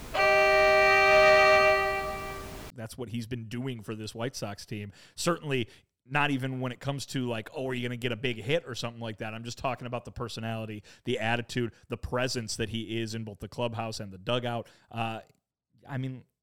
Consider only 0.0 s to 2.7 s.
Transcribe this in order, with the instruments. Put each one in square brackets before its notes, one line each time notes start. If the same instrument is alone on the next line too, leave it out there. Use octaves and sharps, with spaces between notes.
[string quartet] G4 [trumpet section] D#5